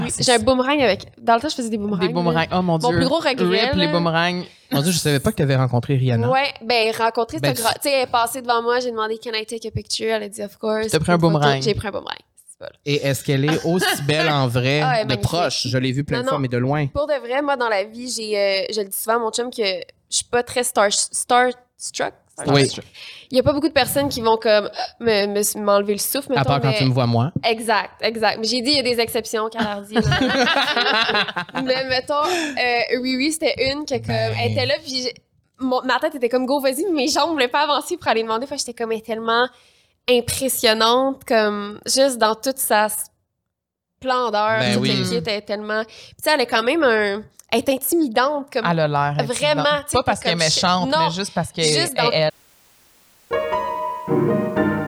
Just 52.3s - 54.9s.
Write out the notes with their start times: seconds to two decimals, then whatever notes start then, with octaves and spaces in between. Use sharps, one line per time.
53.31 A#4 C#5 D#5
53.51 D#5 A#5 B5
54.07 A#2 D3 D#3 F#3
54.25 G#3 A#3 D#5
54.56 C#2 G2 D#3 G#3 F6 A6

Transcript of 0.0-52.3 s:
Ah, J'ai un boomerang avec. Dans le temps, je faisais des boomerangs. Des boomerangs. Oh mon Mon Dieu. plus gros regret, Rip, les boomerangs. Mon Dieu, je savais pas que tu avais rencontré Rihanna. Ouais, ben rencontrer Ben, Tu sais, elle est passée devant moi, j'ai demandé Can I take a picture? Elle a dit Of course. T'as pris un boomerang. J'ai pris un boomerang. Et est-ce qu'elle est aussi belle en vrai, Ah, de magnifique. proche? Je l'ai vue plein de fois, non. mais de loin. Pour de vrai, moi, dans la vie, j'ai, euh, je le dis souvent à mon chum que je suis pas très star, starstruck. Oui. Il y a pas beaucoup de personnes qui vont comme me, me- m'enlever le souffle, À mettons, part quand mais- tu me vois moi. Exact, exact. Mais j'ai dit, il y a des exceptions, Calardi. mais mettons, euh, Riri, c'était une que comme, Ben. elle était là, puis mon- ma tête était comme go, vas-y, mais mes jambes voulaient pas avancer pour aller demander. J'étais comme, elle est tellement impressionnante, comme juste dans toute sa splendeur. Ben oui. elle est tellement. Puis tu sais, elle est quand même un. Elle est intimidante, comme. Elle a l'air. Vraiment, Pas parce qu'elle est méchante, non, mais juste parce qu'elle juste dans, est elle.